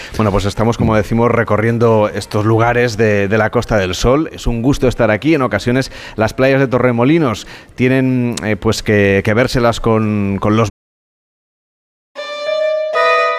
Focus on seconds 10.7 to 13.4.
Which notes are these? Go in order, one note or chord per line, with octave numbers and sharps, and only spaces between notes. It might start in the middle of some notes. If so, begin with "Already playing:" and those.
D5
D#5
B4 D5 E5 D#6 A#6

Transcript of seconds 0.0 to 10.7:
Bueno, pues estamos, como decimos, recorriendo estos lugares de, la Costa del Sol. Es un gusto estar aquí. En ocasiones las playas de Torremolinos tienen eh, pues que, que vérselas con, con, los